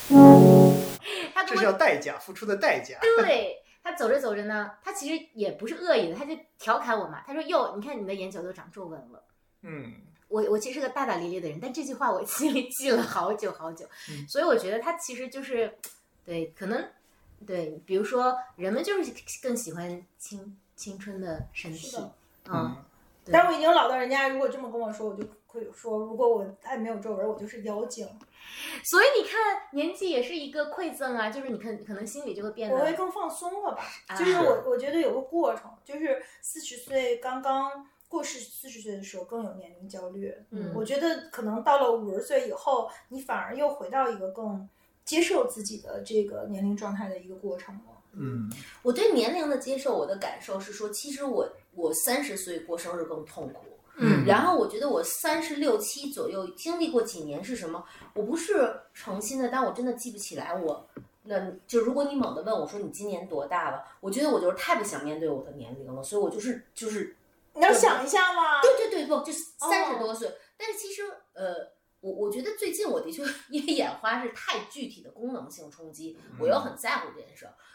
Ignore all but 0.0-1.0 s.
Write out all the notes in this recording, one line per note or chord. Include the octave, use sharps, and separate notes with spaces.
C#3 F#3 A3 C#4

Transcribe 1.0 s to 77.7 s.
这是要代价，付出的代价。对他走着走着呢，他其实也不是恶意的，他就调侃我嘛，他说：“哟，你看你的眼角都长皱纹了。”嗯，我我其实是个大大咧咧的人，但这句话我心里记了好久好久，嗯。所以我觉得他其实就是，对，可能对，比如说人们就是更喜欢青青春的身体嗯，对。但我已经老到人家如果这么跟我说，我就会说，如果我再没有皱纹，我就是妖精，所以你看年纪也是一个馈赠啊，就是你看可能心里就会变得我会更放松了吧？啊就是我我觉得有个过程，就是四十岁刚刚过世四十岁的时候更有年龄焦虑，嗯我觉得可能到了五十岁以后，你反而又回到一个更接受自己的这个年龄状态的一个过程了。嗯，我对年龄的接受，我的感受是说，其实我我三十岁过生日更痛苦。嗯然后我觉得我三十六七左右经历过几年是什么？我不是诚心的，但我真的记不起来我。那就如果你猛地问我说你今年多大了，我觉得我就是太不想面对我的年龄了，所以我就是就是你要想一下嘛，对对对，不就三十哦多岁？但是其实呃，我我觉得最近我的确因为眼花是太具体的功能性冲击，我又很在乎这件事儿。